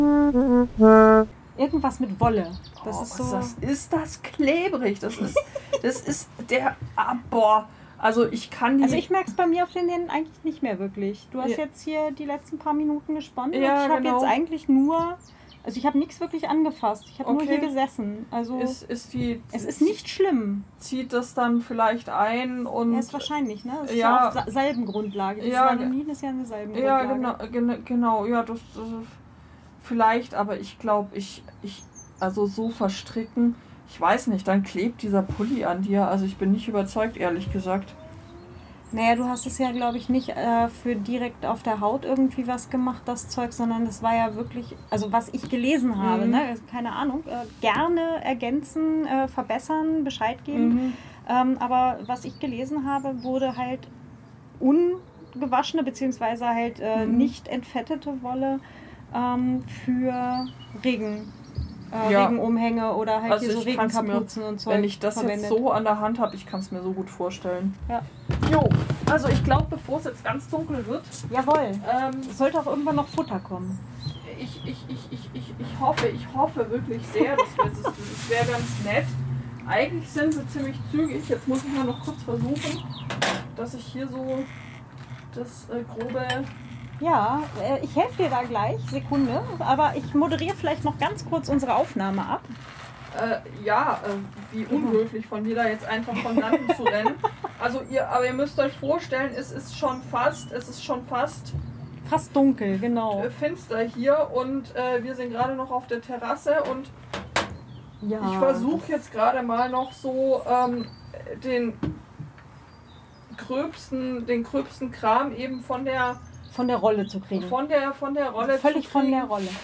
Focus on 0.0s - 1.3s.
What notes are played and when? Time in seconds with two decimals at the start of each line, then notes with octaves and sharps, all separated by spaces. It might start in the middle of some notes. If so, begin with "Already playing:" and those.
Already playing: D4
0.33 B3
0.41 C#4
0.47 B3
0.78 A3